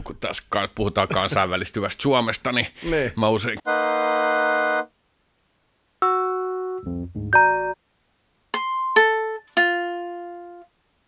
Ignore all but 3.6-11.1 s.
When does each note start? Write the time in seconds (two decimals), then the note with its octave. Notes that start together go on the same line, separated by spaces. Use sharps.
3.67 A#3 D#4 B4 F#5 C6
6.02 F#4 E6
6.83 C2 F2
7.15 D2 G#2
7.33 A1 F#4 D5 A#5 G6
8.54 C6
8.96 A4
9.57 F4